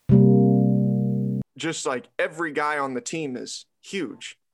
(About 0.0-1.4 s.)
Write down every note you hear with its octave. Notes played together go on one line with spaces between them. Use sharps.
C3 G3 A#3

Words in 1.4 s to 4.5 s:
Just like every guy on the team is huge.